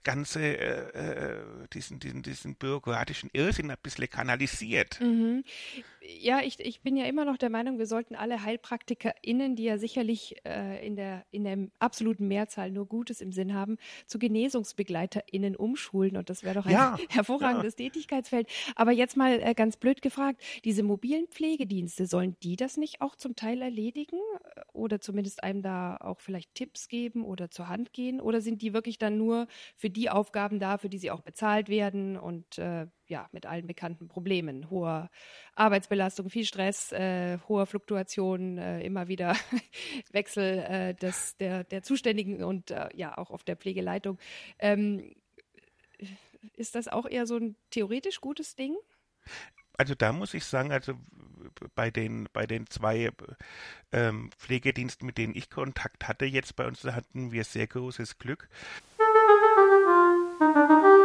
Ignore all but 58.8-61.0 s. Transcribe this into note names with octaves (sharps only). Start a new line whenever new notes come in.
A4
A4
G#4
A4
G4
G4
F4
D#4
D4
D#4
G4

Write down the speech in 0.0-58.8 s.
ganze, äh, äh diesen, diesen, diesen bürokratischen Irrsinn ein bisschen kanalisiert. Mhm ja, ich, ich bin ja immer noch der Meinung, wir sollten alle HeilpraktikerInnen, die ja sicherlich äh, in, der, in der absoluten Mehrzahl nur Gutes im Sinn haben, zu GenesungsbegleiterInnen umschulen. Und das wäre doch ein ja, hervorragendes ja. Tätigkeitsfeld. Aber jetzt mal äh, ganz blöd gefragt, diese mobilen Pflegedienste, sollen die das nicht auch zum Teil erledigen? Oder zumindest einem da auch vielleicht Tipps geben oder zur Hand gehen? Oder sind die wirklich dann nur für die Aufgaben da, für die sie auch bezahlt werden und äh, ja, mit allen bekannten Problemen, hoher Arbeitsbelastung, viel Stress, äh, hoher Fluktuation, äh, immer wieder Wechsel äh, des, der, der Zuständigen und äh, ja auch auf der Pflegeleitung. Ähm, ist das auch eher so ein theoretisch gutes Ding? Also da muss ich sagen, also bei den bei den zwei ähm, Pflegediensten, mit denen ich Kontakt hatte, jetzt bei uns da hatten wir sehr großes Glück,